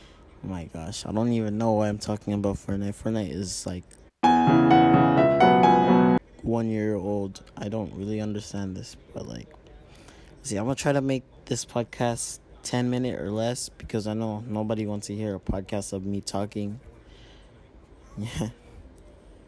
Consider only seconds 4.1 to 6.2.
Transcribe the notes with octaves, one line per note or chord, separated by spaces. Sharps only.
E2 G#5
C#3 E3
E2 F#5
C#3 E3
C#2 E5
B2 F#3 B3 F#5
C#2 G#5
B2 F#3 B3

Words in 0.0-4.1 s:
my gosh, I don't even know why I'm talking about Fortnite. Fortnite is like